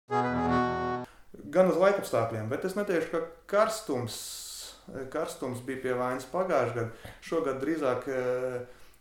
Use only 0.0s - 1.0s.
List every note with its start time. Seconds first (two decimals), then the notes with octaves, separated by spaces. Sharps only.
0.11 B2 G#4
0.24 B4
0.28 E2
0.37 G#4
0.45 B2 F#4
0.63 E2
0.80 B2